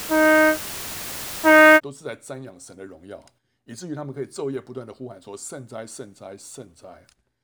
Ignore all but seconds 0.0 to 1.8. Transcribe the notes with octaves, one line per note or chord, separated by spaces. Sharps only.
D#4
D#4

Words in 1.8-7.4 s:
都是在瞻仰神的荣耀，以至于他们可以昼夜不断的呼喊说：“圣哉，圣哉，圣哉！”